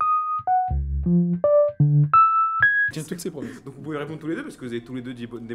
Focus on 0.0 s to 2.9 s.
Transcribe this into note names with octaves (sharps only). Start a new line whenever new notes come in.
D#6
F#5
C#2
F3
D5
D3
E6
G#6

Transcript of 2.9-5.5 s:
tient toutes ses promesses. Donc vous pouvez répondre tous les deux parce que vous avez tous les deux des